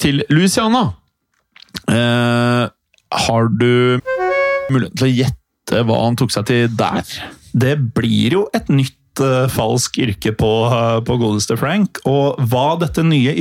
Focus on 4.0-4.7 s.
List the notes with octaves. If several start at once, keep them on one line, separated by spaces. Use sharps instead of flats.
C5
F#4
C#5